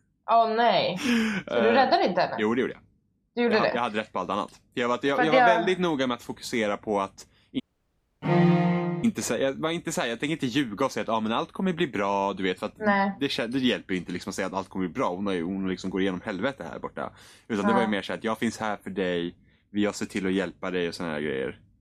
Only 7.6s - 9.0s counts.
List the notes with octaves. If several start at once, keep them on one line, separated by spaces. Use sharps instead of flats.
D#3 F3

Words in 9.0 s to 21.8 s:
inte säga, jag inte säga, jag tänker inte ljuga och säga att ah, men allt kommer bli bra, du vet, för det, det hjälper inte liksom att säga att allt kommer bli bra. Hon, har ju, hon liksom går igenom helvete här borta. Utan det Ja. var ju mer så att jag finns här för dig, jag ser till att hjälpa dig och sådana här grejer.